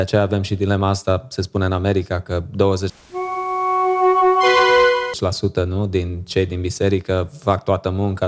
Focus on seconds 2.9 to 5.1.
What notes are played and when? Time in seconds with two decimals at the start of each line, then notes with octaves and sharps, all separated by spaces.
3.12 F#4
4.40 B4 C6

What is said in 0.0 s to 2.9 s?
aceea avem și dilema asta, se spune în America, că